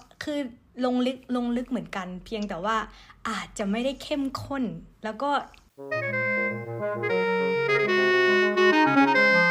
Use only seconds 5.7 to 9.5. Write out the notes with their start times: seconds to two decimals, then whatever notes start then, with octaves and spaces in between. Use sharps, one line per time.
5.78 C#3
5.92 A#2 D#5
6.02 C#5
6.07 G#3
6.13 C5
6.22 G#3
6.37 A#2
6.51 A#2
6.66 A#2
6.80 G#3
6.95 A#2
7.02 G#4
7.10 F#3 A#4
7.25 F#3
7.39 C#3
7.55 C#3
7.68 C3 G#4
7.74 A#4
7.79 G#4
7.83 G#3 F#4
7.98 C3
8.13 C3
8.27 G#3
8.42 G#3
8.57 G#3 F#4
8.71 G#3 D#4
8.86 C#3 C#4
8.96 C#4
9.01 C#3 D#4
9.15 G#3 C5
9.31 F3